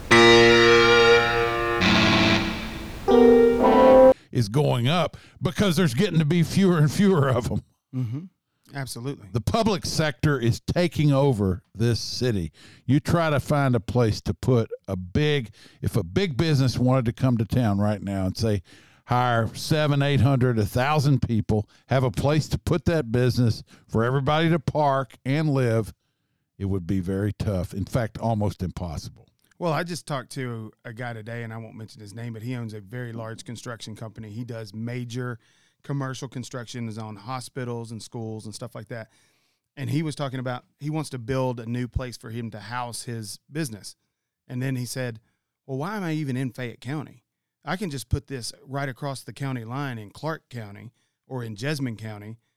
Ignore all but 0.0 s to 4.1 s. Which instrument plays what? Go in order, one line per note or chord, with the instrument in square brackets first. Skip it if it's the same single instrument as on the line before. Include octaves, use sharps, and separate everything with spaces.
[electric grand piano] A#2 B6 [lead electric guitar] A#4
[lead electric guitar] F#2 A2
[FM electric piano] B3 G4 [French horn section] A4 A#4
[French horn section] G2 F#3 A3 [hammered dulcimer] C3 B5